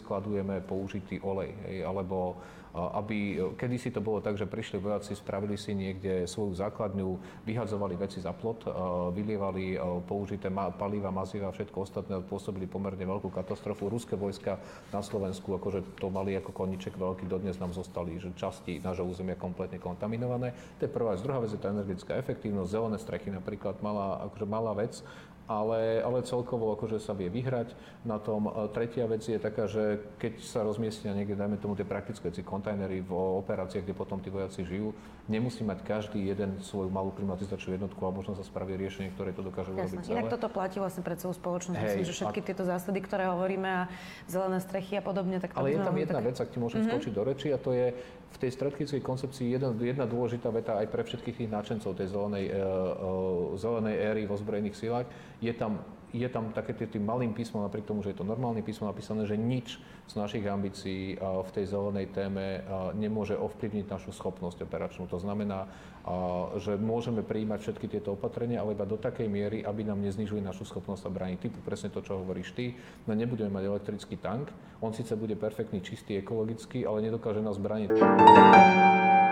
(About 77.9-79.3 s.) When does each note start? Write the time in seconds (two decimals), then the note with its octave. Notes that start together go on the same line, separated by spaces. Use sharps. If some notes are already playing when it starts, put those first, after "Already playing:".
Already playing: A2
78.01 G3 A#3 D4
78.18 A2 A5
78.27 A#5
78.35 G3 A#3 D4 A5
78.53 F#3 G5